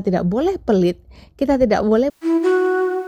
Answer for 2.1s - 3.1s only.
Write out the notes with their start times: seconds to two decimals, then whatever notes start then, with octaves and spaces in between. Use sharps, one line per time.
2.23 E4
2.42 F#4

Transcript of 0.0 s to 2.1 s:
tidak boleh pelit, kita tidak boleh